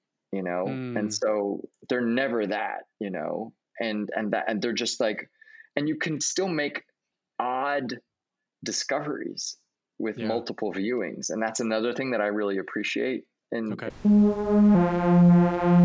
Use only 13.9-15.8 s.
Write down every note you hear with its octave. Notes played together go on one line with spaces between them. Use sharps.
G#3
F3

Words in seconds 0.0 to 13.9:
you know Mm. and so they're never that you know and and that and they're just like and you can still make odd discoveries with Yeah. multiple viewings and that's another thing that i really appreciate in Okay.